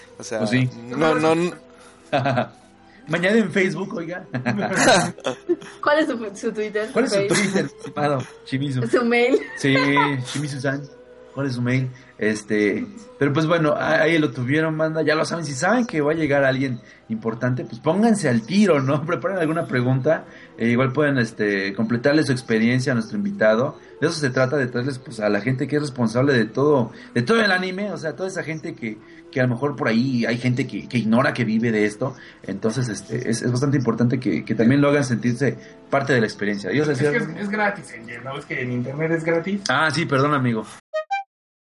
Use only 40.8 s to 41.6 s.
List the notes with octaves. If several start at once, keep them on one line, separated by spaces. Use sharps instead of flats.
D#5
G5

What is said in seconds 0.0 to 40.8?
O sea, Pues sí. no, no, no- Mañana en Facebook, oiga. ¿Cuál es su, su Twitter? ¿Cuál es su Facebook? Twitter, estimado Shimizu? Su mail. Sí, Shimizu-san. ¿Cuál es su mail? Este, pero pues bueno, ahí lo tuvieron, manda, ya lo saben, si saben que va a llegar alguien importante, pues pónganse al tiro, ¿no? Preparen alguna pregunta, eh, igual pueden este completarle su experiencia a nuestro invitado. De eso se trata, de traerles pues a la gente que es responsable de todo, de todo el anime, o sea, toda esa gente que, que a lo mejor por ahí hay gente que, que ignora que vive de esto, entonces este es, es bastante importante que, que también lo hagan sentirse parte de la experiencia. Es, decía. que es, es gratis, Angel, ¿no? Es que en internet es gratis. Ah, sí, perdón, amigo.